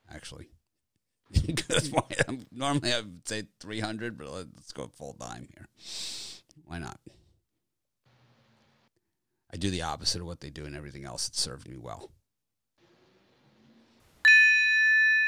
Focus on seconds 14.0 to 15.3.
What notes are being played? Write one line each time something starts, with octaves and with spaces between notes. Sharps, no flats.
A6 D#7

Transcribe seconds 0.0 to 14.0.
Actually, because normally I would say 300, but let's go full dime here. Why not? I do the opposite of what they do and everything else. It served me well.